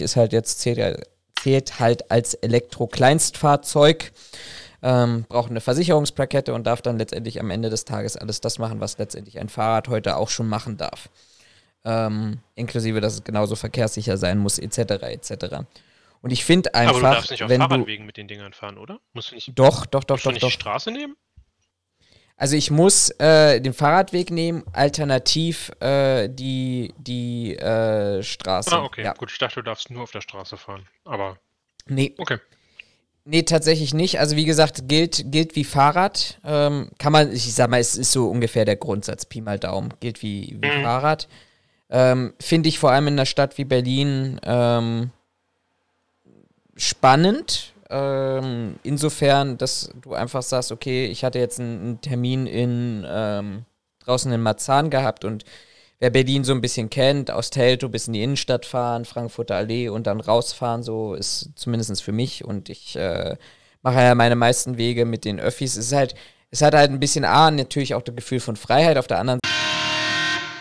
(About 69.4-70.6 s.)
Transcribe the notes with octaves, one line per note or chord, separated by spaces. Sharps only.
D#4 F4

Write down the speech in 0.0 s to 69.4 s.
Ist halt jetzt zählt, zählt halt als Elektro-Kleinstfahrzeug. Ähm, braucht eine Versicherungsplakette und darf dann letztendlich am Ende des Tages alles das machen, was letztendlich ein Fahrrad heute auch schon machen darf. Ähm, inklusive, dass es genauso verkehrssicher sein muss, etc. etc. Und ich finde einfach. Aber du darfst nicht auf Fahrradwegen mit den Dingern fahren, oder? Musst du nicht. Doch, doch, doch, musst doch. Du nicht doch. die Straße nehmen? Also ich muss äh, den Fahrradweg nehmen, alternativ äh, die, die äh, Straße. Ah, okay. Ja. Gut, ich dachte, du darfst nur auf der Straße fahren. Aber. Nee. Okay. Nee, tatsächlich nicht. Also wie gesagt, gilt, gilt wie Fahrrad. Ähm, kann man, ich sag mal, es ist so ungefähr der Grundsatz, Pi mal Daumen. Gilt wie, wie mhm. Fahrrad. Ähm, Finde ich vor allem in einer Stadt wie Berlin ähm, spannend. Ähm, insofern, dass du einfach sagst, okay, ich hatte jetzt einen, einen Termin in ähm, draußen in Marzahn gehabt und wer Berlin so ein bisschen kennt, aus Teltow bis in die Innenstadt fahren, Frankfurter Allee und dann rausfahren, so ist zumindest für mich und ich äh, mache ja meine meisten Wege mit den Öffis. Es ist halt, es hat halt ein bisschen A, natürlich auch das Gefühl von Freiheit, auf der anderen